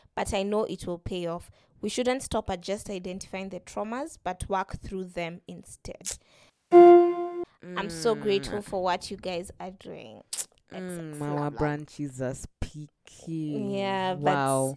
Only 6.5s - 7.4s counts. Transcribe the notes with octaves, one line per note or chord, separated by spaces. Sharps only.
F4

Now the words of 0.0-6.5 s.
but I know it will pay off. We shouldn't stop at just identifying the traumas, but work through them instead.